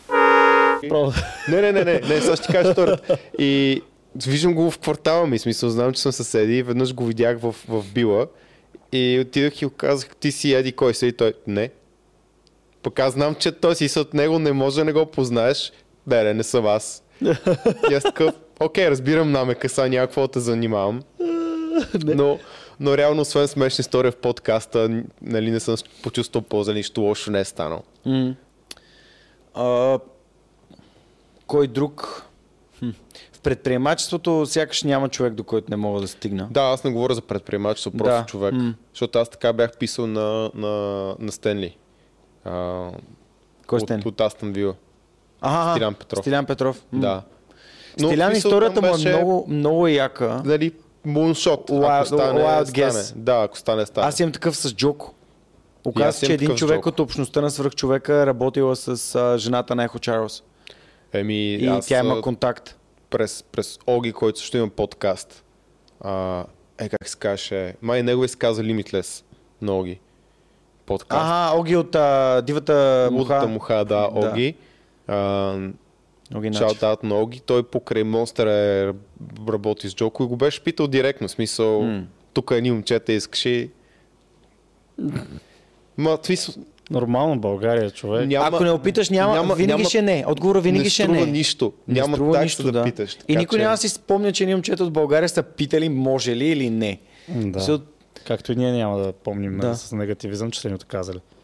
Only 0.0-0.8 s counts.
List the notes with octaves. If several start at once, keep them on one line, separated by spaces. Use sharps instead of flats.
C#4 G#4 A#4 B4